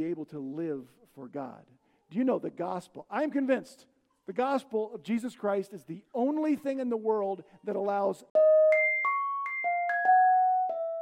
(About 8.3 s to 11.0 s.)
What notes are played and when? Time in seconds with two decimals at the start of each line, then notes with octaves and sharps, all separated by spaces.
8.35 D#5
8.72 C7
9.05 C#6
9.46 C7
9.64 F5
9.89 G#6
10.05 F#5
10.69 E5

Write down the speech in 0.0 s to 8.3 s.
able to live for God. Do you know the gospel? I'm convinced the gospel of Jesus Christ is the only thing in the world that allows